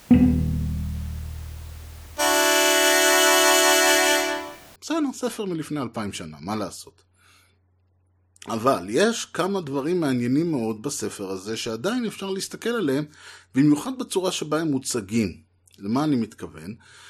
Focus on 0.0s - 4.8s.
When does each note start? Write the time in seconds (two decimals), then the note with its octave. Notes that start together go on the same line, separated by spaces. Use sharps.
0.11 D#1 B3
2.20 D4 E4 F#4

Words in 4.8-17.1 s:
בסדר, ספר מלפני אלפיים שנה, מה לעשות? אבל יש כמה דברים מעניינים מאוד בספר הזה שעדיין אפשר להסתכל עליהם, במיוחד בצורה שבה הם מוצגים. למה אני מתכוון?